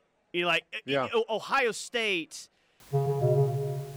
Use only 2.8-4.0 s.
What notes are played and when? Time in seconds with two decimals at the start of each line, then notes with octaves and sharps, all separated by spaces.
2.93 C#3
3.06 C#3
3.21 B2
3.35 C#3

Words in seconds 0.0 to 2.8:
You know, like Yeah. Ohio State